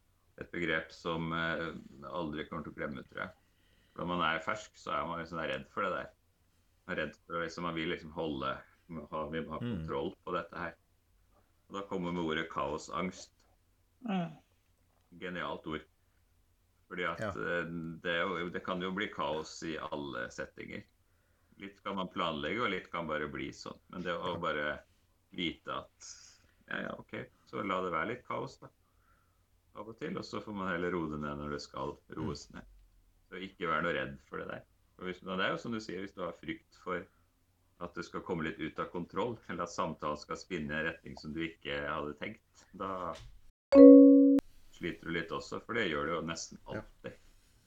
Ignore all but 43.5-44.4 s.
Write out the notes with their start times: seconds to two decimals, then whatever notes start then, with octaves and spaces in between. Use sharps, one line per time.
43.72 C#5
43.75 C#4
43.78 B4